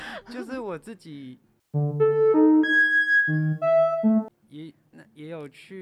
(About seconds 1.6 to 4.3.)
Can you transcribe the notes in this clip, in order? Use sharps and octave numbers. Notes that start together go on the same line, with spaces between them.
D3
A4
D#4
G#6
D#3
E5
A3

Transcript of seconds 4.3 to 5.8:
也那也有去。